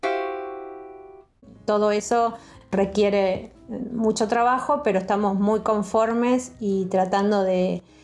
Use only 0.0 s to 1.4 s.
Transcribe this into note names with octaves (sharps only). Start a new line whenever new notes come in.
E4 F#4 G4 C5 F5